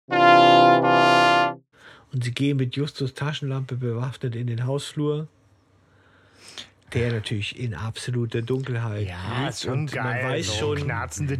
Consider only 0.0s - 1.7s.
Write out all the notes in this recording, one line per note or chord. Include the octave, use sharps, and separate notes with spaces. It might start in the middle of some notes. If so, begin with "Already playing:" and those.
C3 E3 D4 F4
D4 F4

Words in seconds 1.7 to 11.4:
Und sie gehen mit Justus Taschenlampe bewaffnet in den Hausflur. Der natürlich in absoluter Dunkelheit Ja, ist schon und geil, Man weiß so schon, knarzende